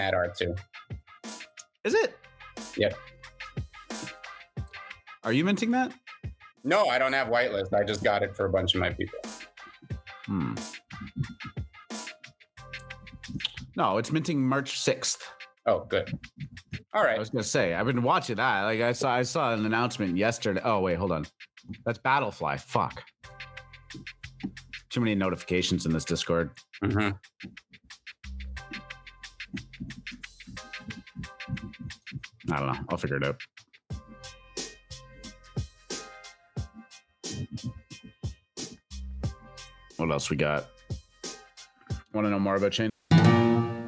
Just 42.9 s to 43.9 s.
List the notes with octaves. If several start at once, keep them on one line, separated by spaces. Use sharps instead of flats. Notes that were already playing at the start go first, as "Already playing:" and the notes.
E3
A2
A#2